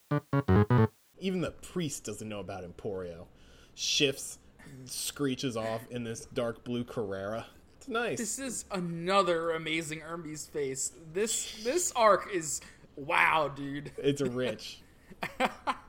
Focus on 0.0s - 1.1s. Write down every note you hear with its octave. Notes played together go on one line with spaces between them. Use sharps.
D3
C#3
F#2
G#2
B2
A2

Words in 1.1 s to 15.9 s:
Even the priest doesn't know about Emporio. Shifts, screeches off in this dark blue Carrera. It's nice. This is another amazing Ermi's face. This this arc is wow, dude. It's rich.